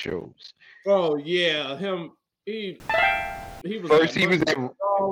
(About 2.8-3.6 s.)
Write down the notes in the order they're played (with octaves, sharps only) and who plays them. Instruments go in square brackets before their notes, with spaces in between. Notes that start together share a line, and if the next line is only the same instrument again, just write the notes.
[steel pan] A5
E5
F5
G5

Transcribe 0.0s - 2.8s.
shows. Oh yeah, him. He